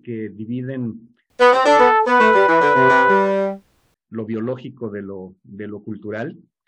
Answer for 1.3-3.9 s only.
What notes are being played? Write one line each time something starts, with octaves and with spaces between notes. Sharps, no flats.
B3
C4
D4 A4
B3
B3 B4
A3
G3
E3
D3
C3
C3
G3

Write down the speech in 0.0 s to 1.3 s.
Que dividen